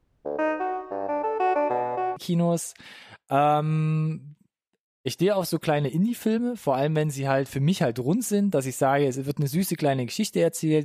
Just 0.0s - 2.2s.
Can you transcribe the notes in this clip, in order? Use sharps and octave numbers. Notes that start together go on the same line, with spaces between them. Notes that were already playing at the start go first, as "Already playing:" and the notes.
D2
D#4
F#4
G2
D4
A4
F#4
D4
B2
F#4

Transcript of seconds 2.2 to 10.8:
Kinos. Ähm, ich stehe auf so kleine Indie-Filme, vor allem wenn sie halt für mich halt rund sind, dass ich sage, es wird eine süße kleine Geschichte erzählt,